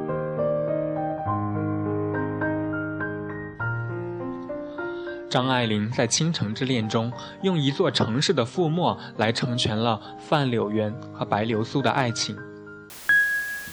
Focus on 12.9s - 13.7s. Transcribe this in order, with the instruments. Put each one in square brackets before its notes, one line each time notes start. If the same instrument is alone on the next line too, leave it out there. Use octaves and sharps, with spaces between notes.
[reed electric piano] G#6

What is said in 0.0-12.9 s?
张爱玲在《倾城之恋》中，用一座城市的覆没来成全了范柳园和白流苏的爱情。